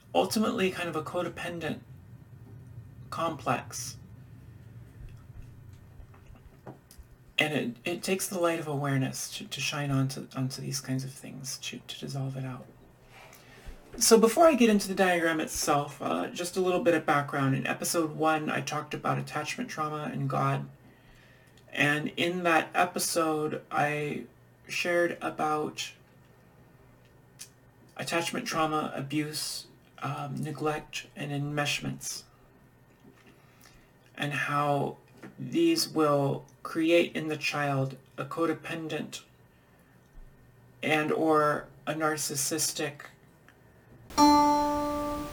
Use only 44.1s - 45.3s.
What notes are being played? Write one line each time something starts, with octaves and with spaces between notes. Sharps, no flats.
D4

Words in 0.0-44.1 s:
ultimately kind of a codependent complex. And it, it takes the light of awareness to, to shine onto, onto these kinds of things, to, to dissolve it out. So before I get into the diagram itself, uh, just a little bit of background. In episode one, I talked about attachment trauma and God. And in that episode, I shared about attachment trauma, abuse, um, neglect, and enmeshments. And how these will create in the child a codependent and or a narcissistic